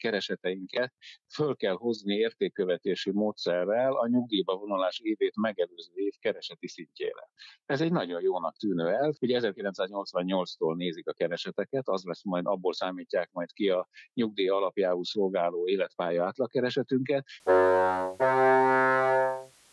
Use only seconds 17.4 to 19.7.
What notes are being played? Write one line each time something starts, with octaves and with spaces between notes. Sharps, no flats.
F#2
C3